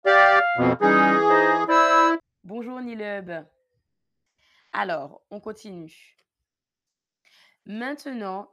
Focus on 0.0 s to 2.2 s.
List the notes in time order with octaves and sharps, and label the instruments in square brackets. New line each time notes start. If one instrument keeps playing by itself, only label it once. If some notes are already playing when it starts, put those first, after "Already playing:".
[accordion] G4 D5 [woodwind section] F5
[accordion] F2 B2
[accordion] E3 G#4 [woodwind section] G3 C#4 D#4
[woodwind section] D#4 C5 D#5
[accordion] E4 [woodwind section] C5 D5 E6